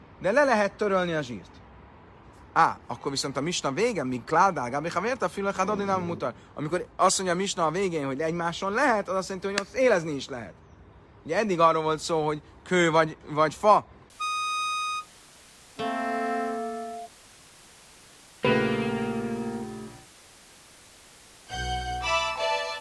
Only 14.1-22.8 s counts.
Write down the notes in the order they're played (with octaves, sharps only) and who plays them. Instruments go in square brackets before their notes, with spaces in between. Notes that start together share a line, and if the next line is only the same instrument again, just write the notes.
[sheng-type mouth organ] D#6
[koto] A3 [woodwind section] A#3 A4 [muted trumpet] C4 [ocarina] F5
[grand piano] A#1 C#3 [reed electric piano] A3 G4 [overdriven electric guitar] A#3 [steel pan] B4
[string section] B1 F#5 G6
E5 A5 B5 D6 E6
B4 D5 E5 A5